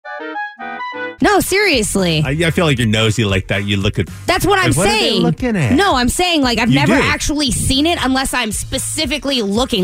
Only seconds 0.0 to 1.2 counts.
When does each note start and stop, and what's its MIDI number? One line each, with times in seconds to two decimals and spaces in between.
0.06 0.16 74
0.06 0.16 78
0.06 0.16 80
0.20 0.32 63
0.20 0.32 69
0.20 0.32 70
0.34 0.50 80
0.59 0.78 40
0.59 0.78 58
0.59 0.78 59
0.59 0.78 63
0.59 0.78 71
0.59 0.78 79
0.79 0.93 83
0.94 1.09 45
0.94 1.09 62
0.94 1.09 64
0.94 1.09 71